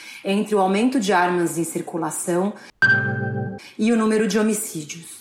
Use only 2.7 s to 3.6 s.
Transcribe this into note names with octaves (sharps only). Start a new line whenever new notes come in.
A2 C3 G3 G6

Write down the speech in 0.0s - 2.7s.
entre o aumento de armas em circulação